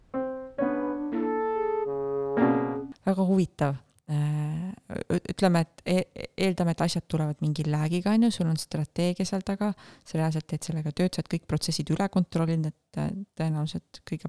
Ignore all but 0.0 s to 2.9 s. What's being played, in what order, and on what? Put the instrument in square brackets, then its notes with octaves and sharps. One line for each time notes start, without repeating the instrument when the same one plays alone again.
[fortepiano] C4
[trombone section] G#2 B4 [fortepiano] B3 C#4 [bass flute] D4
[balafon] A#3 E4 [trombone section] A4
[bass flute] G#4
[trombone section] C#3
[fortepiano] B2 A#3 [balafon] C4 C#4 D5